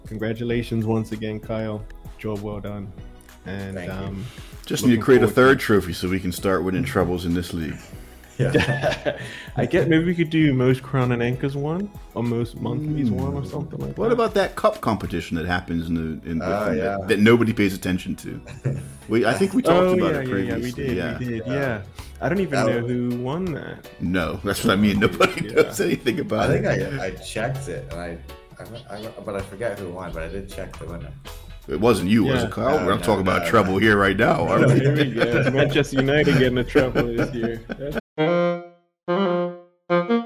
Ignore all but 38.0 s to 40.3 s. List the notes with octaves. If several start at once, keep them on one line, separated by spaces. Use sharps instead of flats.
D#3
F3
F3
G3
F3
F3
A#3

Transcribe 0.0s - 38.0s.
congratulations once again, Kyle. Job well done. And um, just need to create a third trophy so we can start winning troubles in this league. Yeah. I get maybe we could do most crown and anchors one or most monthlies mm. one or something like what that. What about that cup competition that happens in the in uh, yeah. that, that, nobody pays attention to? We I think we talked oh, about yeah, it previously. Yeah, we did. Yeah. We did. Yeah. I don't even know who won that. No, that's what I mean. Nobody knows anything about I it. I think I, I checked it and I, I, I, but I forget who won. But I did check the winner. It wasn't you, yeah. was it, Kyle? No, We're no, talking no, about trouble here right now. Are we? Here we go. Manchester United getting a trouble this year. That's